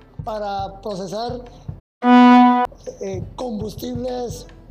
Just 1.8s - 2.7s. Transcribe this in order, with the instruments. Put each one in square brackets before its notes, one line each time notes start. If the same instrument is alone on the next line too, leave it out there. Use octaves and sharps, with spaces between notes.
[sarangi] B3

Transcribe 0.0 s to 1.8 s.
para procesar